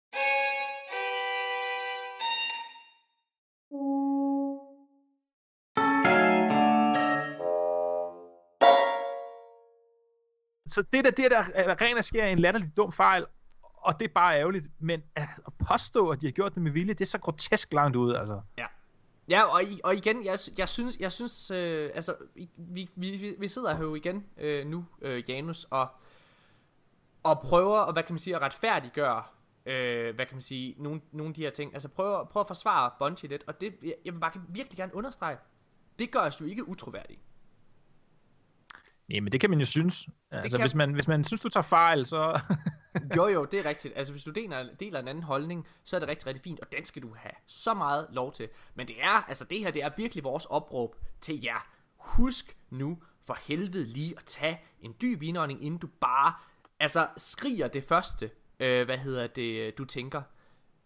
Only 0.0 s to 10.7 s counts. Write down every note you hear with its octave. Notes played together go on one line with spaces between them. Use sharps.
C#5 G#5
G4 B4
A#5
C#4
C#4 A4
F#3 A3 D#4 E5 F5 G#5
D3
C#5 D#5 E6
F2
A#4 C#5 F5 B5